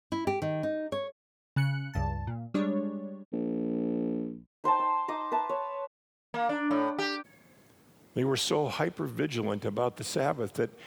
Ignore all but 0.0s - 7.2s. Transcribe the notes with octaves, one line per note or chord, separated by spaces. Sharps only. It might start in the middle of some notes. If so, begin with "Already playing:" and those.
E4
G4
D#3
D#4
C#5
C#3 F#6 C#7
C#2 G2 A5
A#2
G3 G#3 D4 C#5
A#1
D#4 C5 G5 A5
E6
D#4 D#5 D6
B4 E5 A5
C#5
A#3
D4
A2
G4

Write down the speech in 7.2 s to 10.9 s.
They were so hyper vigilant about the Sabbath that